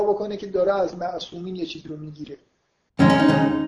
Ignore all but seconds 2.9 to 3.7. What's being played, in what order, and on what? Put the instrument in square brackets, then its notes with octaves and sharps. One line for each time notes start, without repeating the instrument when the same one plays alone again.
[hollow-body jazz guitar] F2 D#3 G#3 C#4
C#4
D#4
D#2 C#3 G#3 C#4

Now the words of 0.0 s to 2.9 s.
بکنه که داره از معصومین یه چیزی رو می‌گیره.